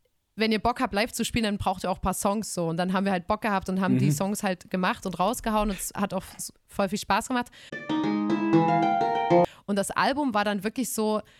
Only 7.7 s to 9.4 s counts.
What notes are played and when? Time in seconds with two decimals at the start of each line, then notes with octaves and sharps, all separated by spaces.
7.72 D5
7.89 D#4
8.04 G#3
8.30 E4
8.53 E3
8.68 F5
8.82 G5
9.01 A#4
9.15 G5
9.30 F3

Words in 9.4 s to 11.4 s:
Und das Album war dann wirklich so,